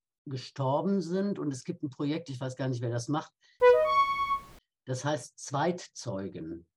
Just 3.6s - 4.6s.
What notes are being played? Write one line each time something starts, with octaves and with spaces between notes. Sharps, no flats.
B4
D#5
C#6